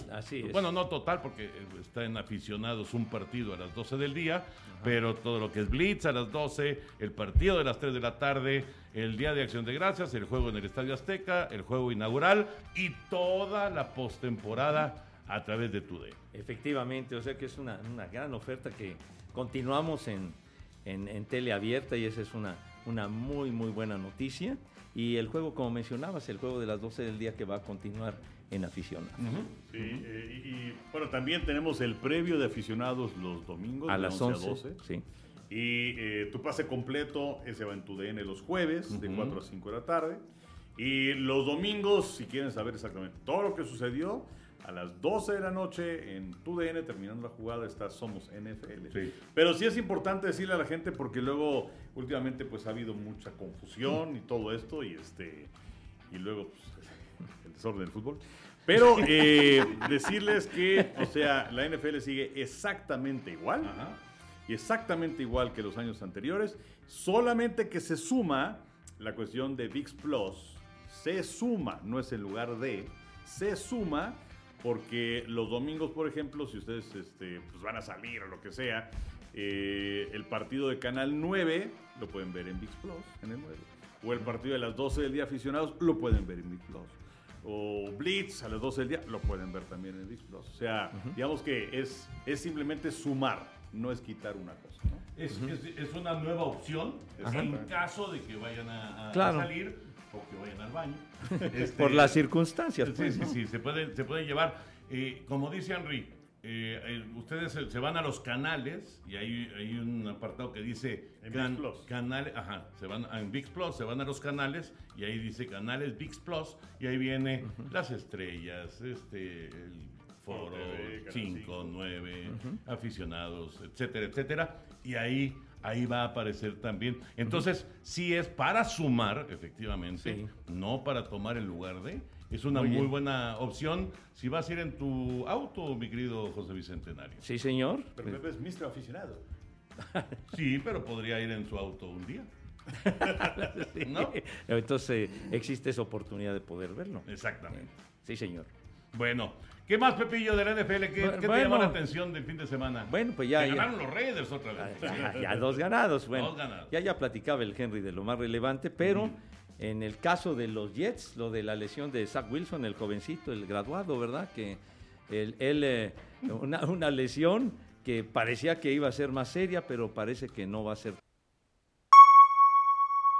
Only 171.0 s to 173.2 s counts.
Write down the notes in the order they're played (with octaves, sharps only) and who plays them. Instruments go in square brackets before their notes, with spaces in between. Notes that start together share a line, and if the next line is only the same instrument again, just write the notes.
[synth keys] C#6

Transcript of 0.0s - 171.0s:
Así es. Bueno, no total porque eh, está en aficionados un partido a las 12 del día, pero todo lo que es Blitz a las 12, el partido de las 3 de la tarde, el Día de Acción de Gracias, el juego en el Estadio Azteca, el juego inaugural y toda la postemporada a través de TUDE. Efectivamente, o sea que es una, una gran oferta que continuamos en, en, y esa es una, una muy, muy buena noticia. Y el juego, como mencionabas, el juego de las 12 del día que va a continuar en aficionados. Sí, eh, y, y, bueno, también tenemos el previo de aficionados los domingos. A de las 11 11, sí. Y eh, tu pase completo ese va en tu DN los jueves, de 4 a 5 de la tarde. Y los domingos, si quieren saber exactamente todo lo que sucedió, a las 12 de la noche en tu DN, terminando la jugada, está Somos NFL. Sí. Pero sí es importante decirle a la gente porque luego, últimamente, pues ha habido mucha confusión y todo esto, y este y luego pues, el desorden del fútbol. Pero eh, decirles que, o sea, la NFL sigue exactamente igual Ajá. y exactamente igual que los años anteriores, solamente que se suma la cuestión de VIX Plus, se suma, no es en lugar de, se suma porque los domingos, por ejemplo, si ustedes este, pues van a salir o lo que sea, eh, el partido de Canal 9 lo pueden ver en VIX Plus, en el 9. O el partido de las 12 del día aficionados lo pueden ver en VIX Plus. O Blitz a las 12 del día lo pueden ver también en VIX Plus. O sea, digamos que es, es simplemente sumar, no es quitar una cosa. ¿no? Es, es- es una nueva opción en caso de que vayan a, a- a Claro. salir o que vayan al baño. Este, Por las circunstancias. Sí, pues, sí, ¿no? sí, se pueden, se pueden llevar. Eh, como dice Henry, eh, eh, ustedes se, se van a los canales y hay, hay un apartado que dice Plus. canales, ajá, se van a, en VIX Plus, se van a los canales y ahí dice canales VIX Plus y ahí viene las estrellas, este, el foro, TV, Canal 5, cinco. 9, aficionados, etcétera, etcétera. Y ahí, ahí va a aparecer también. Entonces, sí es para sumar, efectivamente, Sí. no para tomar el lugar de. Es una Muy buena opción si vas a ir en tu auto, mi querido José Bicentenario. Sí, señor. Pero Pepe es Mr. Aficionado. Sí, pero podría ir en su auto un día. Sí. ¿No? Entonces eh, existe esa oportunidad de poder verlo. Exactamente. Sí, señor. Bueno, ¿qué más, Pepillo, de la NFL? ¿Qué, te bueno. llamó la atención del fin de semana? Bueno, pues ya- Que ya. ganaron los Raiders otra Ya, vez. ya- ya dos ganados, bueno. Dos ganados. Ya ya platicaba el Henry de lo más relevante, pero en el caso de los Jets, lo de la lesión de Zach Wilson, el jovencito, el graduado, ¿verdad? Que él, él, eh, una, una lesión que parecía que iba a ser más seria, pero parece que no va a ser